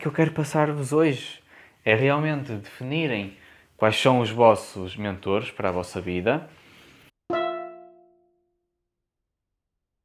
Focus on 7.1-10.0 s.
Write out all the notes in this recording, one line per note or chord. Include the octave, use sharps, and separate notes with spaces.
F4 E5